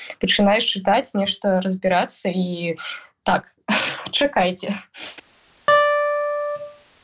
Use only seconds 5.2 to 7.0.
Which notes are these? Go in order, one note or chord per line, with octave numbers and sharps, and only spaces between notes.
D5